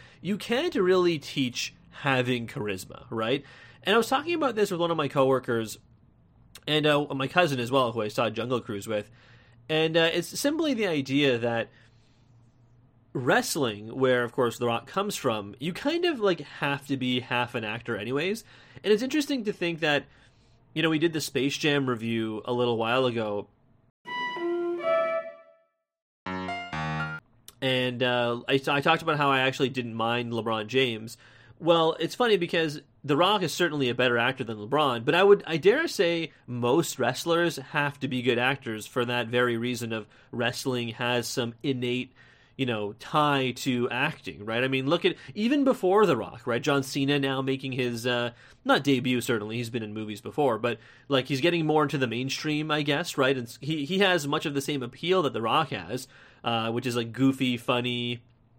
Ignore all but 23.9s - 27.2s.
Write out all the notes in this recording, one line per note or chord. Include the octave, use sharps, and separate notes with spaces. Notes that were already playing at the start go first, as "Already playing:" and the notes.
B5
F4
D5 E5
F#2
F5
D#2
F6